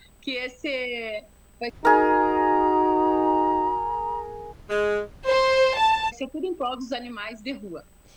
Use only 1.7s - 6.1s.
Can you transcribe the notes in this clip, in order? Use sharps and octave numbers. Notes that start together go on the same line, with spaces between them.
D#4 F#4 G#4 A#4 A#5
G#3
C5
A5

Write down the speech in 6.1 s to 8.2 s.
ser tudo em prol dos animais de rua.